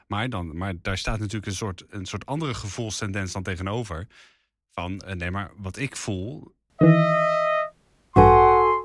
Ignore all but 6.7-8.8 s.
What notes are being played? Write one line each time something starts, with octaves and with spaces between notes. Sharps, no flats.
D#3 E3 D#5 E5
A1 G2 F#4 A4 B4 F#5 G#5 C6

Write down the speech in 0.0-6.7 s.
Maar, dan, maar daar staat natuurlijk een soort, een soort andere gevoelstendens dan tegenover. Van eh, nee, maar wat ik voel,